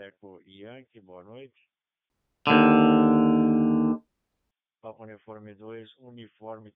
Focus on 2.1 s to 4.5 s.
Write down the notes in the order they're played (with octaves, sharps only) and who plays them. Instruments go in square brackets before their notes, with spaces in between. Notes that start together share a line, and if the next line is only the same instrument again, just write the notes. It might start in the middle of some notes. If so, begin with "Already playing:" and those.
[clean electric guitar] D#2 D3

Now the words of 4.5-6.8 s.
Papa Uniforme 2, Uniforme